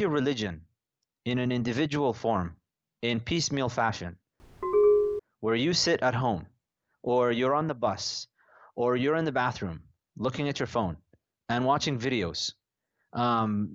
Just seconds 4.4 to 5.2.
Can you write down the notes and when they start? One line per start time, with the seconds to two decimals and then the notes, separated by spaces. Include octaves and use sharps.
4.63 F#4
4.73 G#4
4.83 G#4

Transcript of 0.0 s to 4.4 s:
your religion in an individual form, in piecemeal fashion,